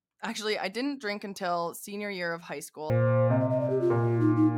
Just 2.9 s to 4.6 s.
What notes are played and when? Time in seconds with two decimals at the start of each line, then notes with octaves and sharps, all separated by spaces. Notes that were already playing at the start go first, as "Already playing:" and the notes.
Already playing: A#2 C5
3.30 C3 D#5
3.40 D#5
3.50 D#5
3.60 D5
3.70 G4
3.81 F4
3.90 A#2
4.21 D#4
4.36 D#4